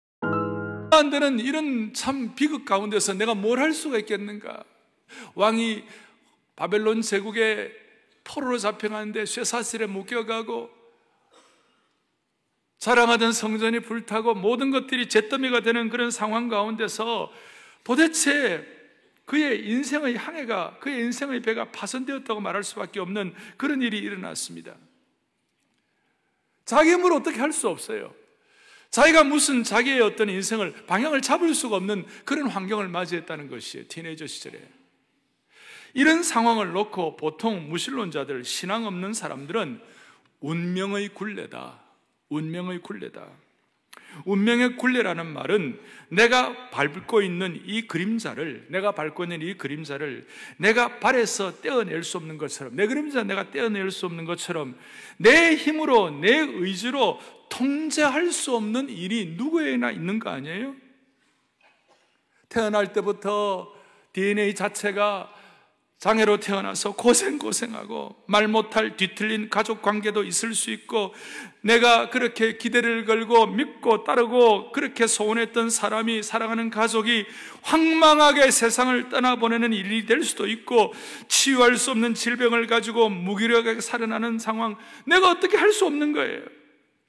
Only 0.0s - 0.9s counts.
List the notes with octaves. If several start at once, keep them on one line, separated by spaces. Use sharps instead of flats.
G#2 E3 G#3 F6
E6